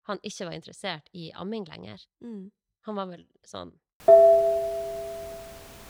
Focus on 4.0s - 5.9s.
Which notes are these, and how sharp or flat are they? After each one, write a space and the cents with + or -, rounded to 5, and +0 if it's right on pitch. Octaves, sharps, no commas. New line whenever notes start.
G4 +45 E5 +15